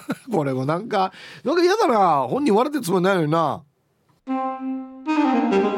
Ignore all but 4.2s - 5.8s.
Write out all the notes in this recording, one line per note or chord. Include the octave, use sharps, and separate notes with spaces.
C4
D#4
D4
C4
A#3
G3
G#3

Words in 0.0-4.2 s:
これもなんかなんか嫌だな。本人笑ってるつもりないのにな。